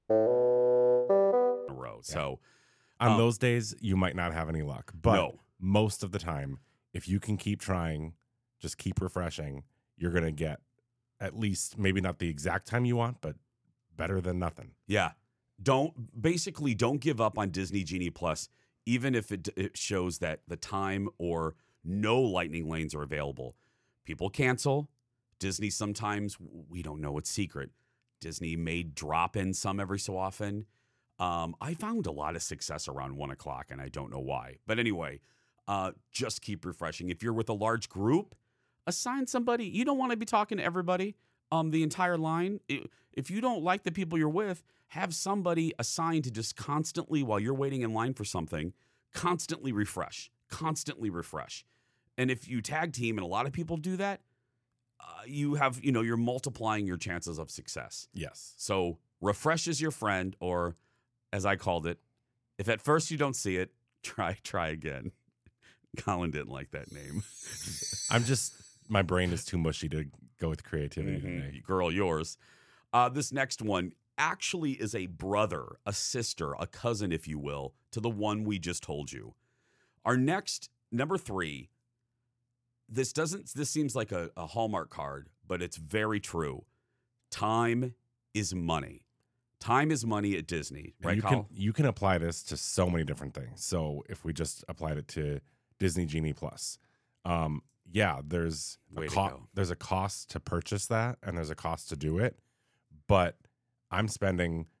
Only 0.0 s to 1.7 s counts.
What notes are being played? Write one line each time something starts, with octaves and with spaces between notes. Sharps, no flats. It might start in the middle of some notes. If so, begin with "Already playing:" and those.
A2
B2
G3
B3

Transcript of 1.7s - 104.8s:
a row. So On Um, those days, you might not have any luck, but No. most of the time, if you can keep trying, just keep refreshing, you're going to get at least maybe not the exact time you want, but better than nothing. yeah, don't basically don't give up on Disney Genie Plus, even if it, it shows that the time or no lightning lanes are available. People cancel. Disney sometimes we don't know it's secret. Disney may drop in some every so often. Um, I found a lot of success around one o'clock, and I don't know why. But anyway, uh, just keep refreshing. If you're with a large group, assign somebody. You don't want to be talking to everybody um, the entire line. I- If you don't like the people you're with, have somebody assigned to just constantly, while you're waiting in line for something, constantly refresh, constantly refresh. And if you tag team, and a lot of people do that, uh, you have, you know, you're multiplying your chances of success. Yes. So refresh is your friend, or as I called it, if at first you don't see it, try try again. Colin didn't like that name. I'm just, my brain is too mushy to go with creativity today. Mhm. Girl, yours. Uh, this next one actually is a brother, a sister, a cousin, if you will, to the one we just told you. Our next number three. This doesn't. This seems like a, a hallmark card, but it's very true. Time is money. Time is money at Disney, And right, you Kyle? can you can apply this to so many different things. So if we just applied it to Disney Genie Plus, um, yeah, there's Way to co- there's a cost to purchase that, and there's a cost to do it. But I'm spending